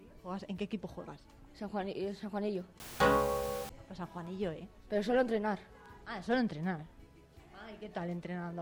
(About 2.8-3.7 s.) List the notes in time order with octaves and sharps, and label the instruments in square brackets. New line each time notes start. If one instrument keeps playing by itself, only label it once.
[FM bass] C2 [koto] C#3 G#3 [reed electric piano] B4 C#5 G5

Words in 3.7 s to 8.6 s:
Pues San Juanillo, ¿eh? Pero solo entrenar. Ah, solo entrenar. ¿Qué tal entrenando?